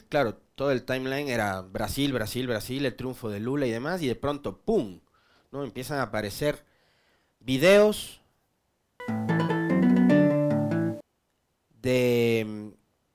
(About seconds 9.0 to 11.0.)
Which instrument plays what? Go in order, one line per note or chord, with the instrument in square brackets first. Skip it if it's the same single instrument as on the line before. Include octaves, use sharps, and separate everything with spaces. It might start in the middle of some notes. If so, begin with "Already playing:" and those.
Already playing: [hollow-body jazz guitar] B4
A2
E3 A4
B4
E3 A4
F#2 C4
B3
F#2
B3
D3 D4
D3
A2
E3